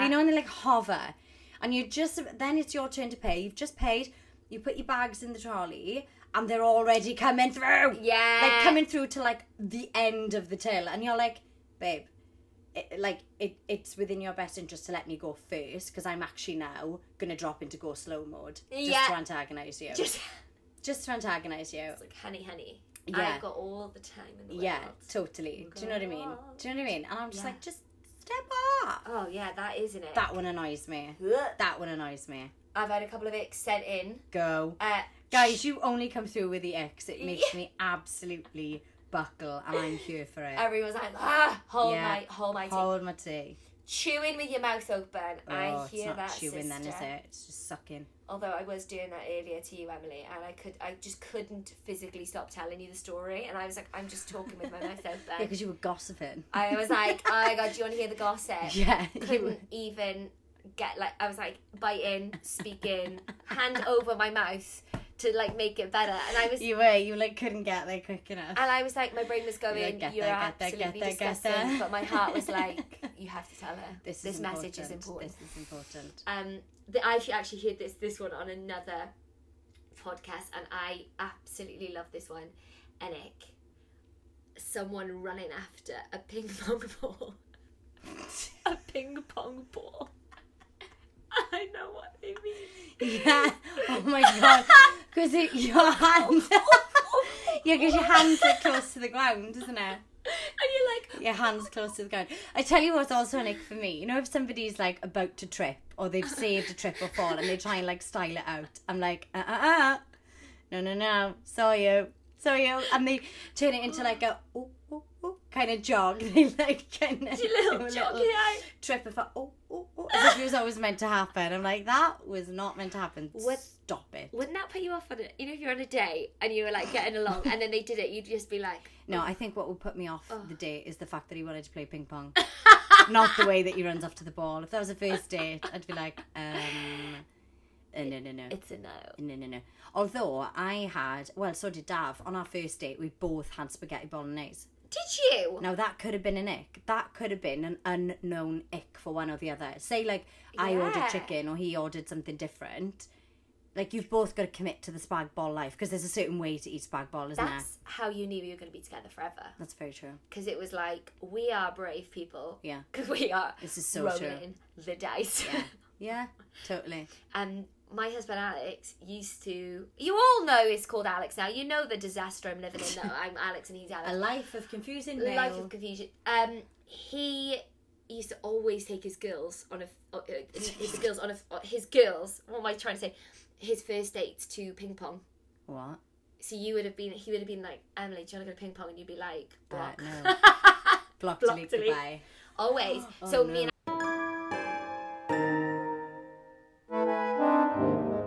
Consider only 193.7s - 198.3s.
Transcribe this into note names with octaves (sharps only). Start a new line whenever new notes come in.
E4
D6 G#6
C5 D5 G#5
D#3 C4 A#5 A6
A3 E4 A4 B4
B4 G#5
C4 D4 D#4
D#2 G#2 C3
G#3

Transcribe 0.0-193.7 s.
But you know, and they like hover, and you just then it's your turn to pay. You've just paid. You put your bags in the trolley, and they're already coming through. Yeah. Like coming through to like the end of the till, and you're like, babe. It, like it, it's within your best interest to let me go first because I'm actually now gonna drop into go slow mode just Yeah. to antagonize you, Just just to antagonize you. it's like honey, honey. Yeah. I've got all the time in the Yeah, world. totally. Do you know what I mean? Do you know what I mean? And I'm just Yeah. like, just step off. Oh yeah, that isn't it. That one annoys me. That one annoys me. I've had a couple of icks sent in. Go. Uh, Guys, you only come through with the X. It makes me absolutely buckle, and I'm here for it. everyone's like, ah, hold Yeah. my, hold my teeth. Hold my tea. Chewing with your mouth open. Oh, I it's hear not that, chewing sister. then, is it? It's just sucking. Although I was doing that earlier to you, Emily, and I could, I just couldn't physically stop telling you the story, and I was like, I'm just talking with my mouth Yeah, open. because you were gossiping. I was like, oh my god, do you want to hear the gossip? Yeah. you were- Couldn't even get like, I was like biting, speaking, hand over my mouth to like make it better, and I was. You were. You like couldn't get there quick enough. And I was like, my brain was going, You're like, get you're there, get there, absolutely get there, get disgusting. there. But my heart was like, you have to tell her. This, This, is message is important. This is important. Um, the, I actually- heard this this one on another podcast, and I absolutely love this one. Enick, someone running after a ping pong ball. a ping pong ball. I know what they mean. Yeah. Oh my god. Because your hand. yeah, because your hands are close to the ground, isn't it? And you're like, Your hands close to the ground. I tell you what's also ick for me. You know, if somebody's like about to trip or they've saved a trip or fall and they try and like style it out, I'm like, uh uh uh. No, no, no. Saw you. saw you and they turn it into like a oh, oh, oh, kind of jog. They like kind of a little eye. trip of a oh, oh, oh, as if it was always meant to happen. I'm like, that was not meant to happen. What- Stop it. Wouldn't that put you off on it? You know, if you're on a date and you were like getting along, and then they did it, you'd just be like, No, I think what would put me off Oh. the date is the fact that he wanted to play ping pong. not the way that he runs off to the ball. If that was a first date, I'd be like, um, uh, no, no, no. "It's a no." No, no, no. Although I had, well, so did Dav. On our first date, we both had spaghetti bolognese. Did you? Now that could have been an ick. That could have been an unknown ick for one or the other. Say like I ordered chicken or he ordered something different. Like you've both got to commit to the spag bol life because there's a certain way to eat spag bol, isn't there? That's how you knew you were going to be together forever. That's very true. Because it was like, we are brave people. Yeah. Because we are This is so true. rolling the dice. Yeah. Yeah, totally. and my husband Alex used to. You all know it's called Alex now. You know the disaster I'm living in. That I'm Alex and he's Alex. A life of confusing Life of confusion. Um, he used to always take his girls on a uh, his, his girls on a uh, his girls. What am I trying to say? His first dates to ping pong. What? So you would have been. He would have been like, Emily, do you want to go to ping pong? And you'd be like, block. Uh, no. Block, Block, delete, delete. goodbye. Always. Oh, so me and.